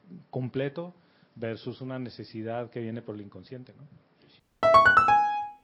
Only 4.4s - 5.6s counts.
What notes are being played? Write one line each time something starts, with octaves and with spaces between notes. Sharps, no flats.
E5
C#6
F#6
E6
G#5